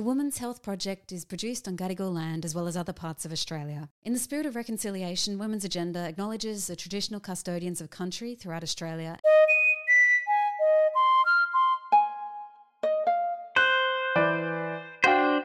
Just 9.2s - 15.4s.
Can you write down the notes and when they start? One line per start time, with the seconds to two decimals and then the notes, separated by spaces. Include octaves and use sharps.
9.25 D#5
9.48 D#7
9.88 B6
10.27 G#5
10.60 D#5
10.95 C6
11.25 F6
11.54 C6
11.92 G#5
12.83 D#5
13.07 F5
13.56 C5 F#6
14.15 E3 B4 D5
15.04 D4 F#4 C5 F5 G5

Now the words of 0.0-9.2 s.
The Women's Health Project is produced on Gadigal land as well as other parts of Australia. In the spirit of reconciliation, Women's Agenda acknowledges the traditional custodians of country throughout Australia